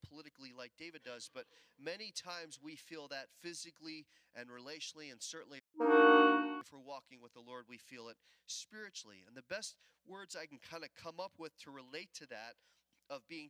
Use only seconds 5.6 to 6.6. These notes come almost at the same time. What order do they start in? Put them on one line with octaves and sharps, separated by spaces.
D#4 A#3 D4 F#4